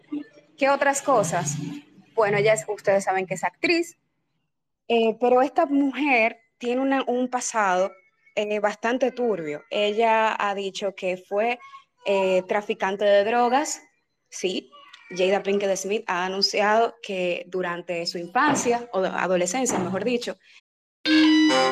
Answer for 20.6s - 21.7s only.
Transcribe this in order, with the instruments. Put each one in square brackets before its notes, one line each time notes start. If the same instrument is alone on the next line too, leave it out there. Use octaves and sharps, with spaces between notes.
[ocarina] D#4 [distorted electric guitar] C5 C#5
[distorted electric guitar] B5
[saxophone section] F2 C3